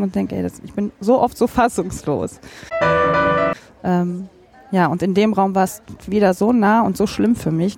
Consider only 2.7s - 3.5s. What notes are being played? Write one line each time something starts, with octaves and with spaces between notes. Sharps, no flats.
E5
E2 B4 D5
F#1
B4 D5
F#1
E5